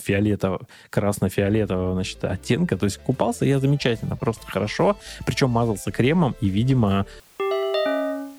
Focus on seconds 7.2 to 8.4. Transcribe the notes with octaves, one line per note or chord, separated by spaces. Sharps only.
G4
E5
E5
D#5
C#4